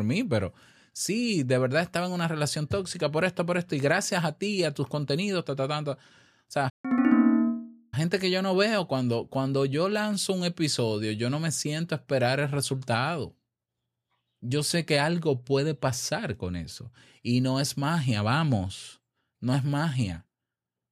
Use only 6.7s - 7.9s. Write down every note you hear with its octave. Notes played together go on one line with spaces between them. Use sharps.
C4
B3
C#4
D#4
A#3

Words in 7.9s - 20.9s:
gente que yo no veo, cuando, cuando yo lanzo un episodio, yo no me siento esperar el resultado. Yo sé que algo puede pasar con eso. Y no es magia, vamos. No es magia.